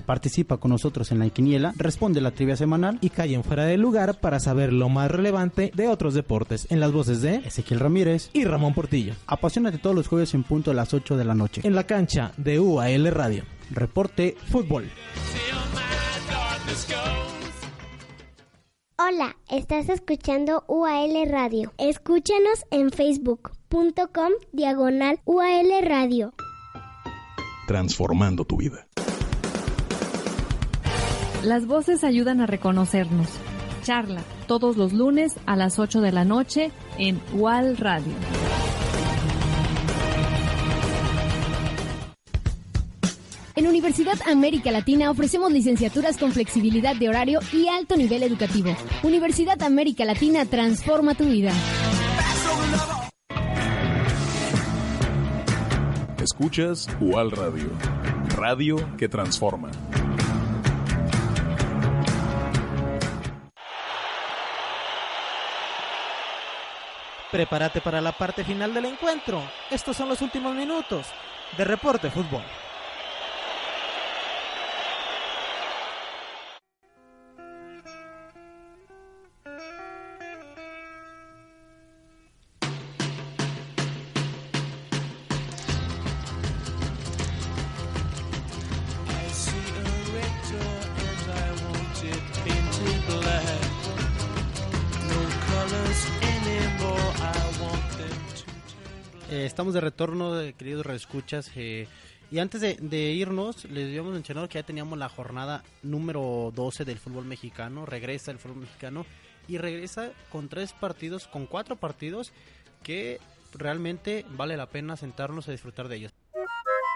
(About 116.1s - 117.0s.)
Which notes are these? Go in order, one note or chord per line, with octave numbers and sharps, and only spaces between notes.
F#4 D#5
A#5 F6
C5 D#5 E6 G#6
E5 B5 C6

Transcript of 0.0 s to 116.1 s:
Participa con nosotros en la quiniela, responde la trivia semanal Y callen fuera del lugar para saber lo más relevante de otros deportes en las voces de Ezequiel Ramírez. y Ramón Portillo. Apasionate todos los jueves en punto a las 8 de la noche. En la cancha de UAL Radio. Reporte Fútbol. Hola, estás escuchando UAL Radio. Escúchanos en facebook.com diagonal UAL Radio. Transformando tu vida. Las voces ayudan a reconocernos. Charla todos los lunes a las 8 de la noche en UAL Radio. En Universidad América Latina ofrecemos licenciaturas con flexibilidad de horario y alto nivel educativo. Universidad América Latina transforma tu vida. Escuchas UAL Radio. Radio que transforma. Prepárate para la parte final del encuentro. Estos son los últimos minutos de Reporte Fútbol. Estamos de retorno, eh, queridos reescuchas. eh, y antes de, irnos, les habíamos mencionado que ya teníamos la jornada número 12 del fútbol mexicano. Regresa el fútbol mexicano y regresa con tres partidos, con cuatro partidos que realmente vale la pena sentarnos a disfrutar de ellos.